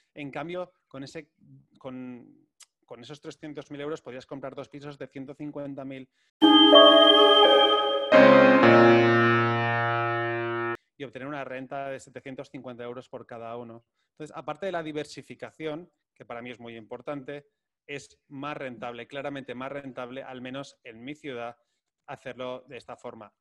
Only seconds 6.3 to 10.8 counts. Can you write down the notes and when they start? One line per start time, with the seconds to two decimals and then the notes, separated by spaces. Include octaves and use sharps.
6.42 D4 D#4 G#4 G7
6.72 D5 E5 C#6
7.43 C#5 G#5
8.12 C#2 C4 C#4 C5 D#5
8.63 A#2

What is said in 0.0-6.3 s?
En cambio, con, ese, con, con esos 300.000 euros podrías comprar dos pisos de 150.000